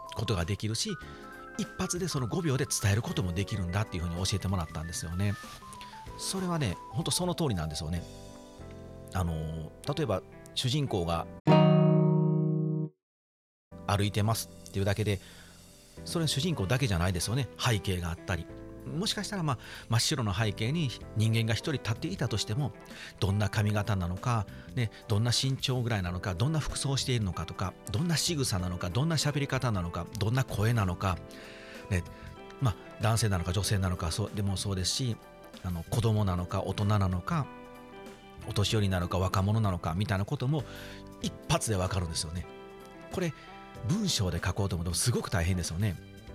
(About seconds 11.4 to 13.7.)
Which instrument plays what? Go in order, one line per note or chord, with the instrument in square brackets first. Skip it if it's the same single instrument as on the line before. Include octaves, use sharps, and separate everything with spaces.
[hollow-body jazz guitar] D#3 F#3 D#4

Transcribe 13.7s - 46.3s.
歩いてますっていうだけでそれは主人公だけじゃないですよね。背景があったり。もしかしたら、まあ、真っ白な背景に人間が一人立っていたとしてもどんな髪型なのか、ね、どんな身長ぐらいなのかどんな服装をしているのかとかどんな仕草なのかどんな喋り方なのかどんな声なのか、ねまあ、男性なのか女性なのかそうでもそうですしあの子供なのか大人なのかお年寄りなのか若者なのかみたいなことも一発でわかるんですよね。これ文章で書こうと思うとすごく大変ですよね。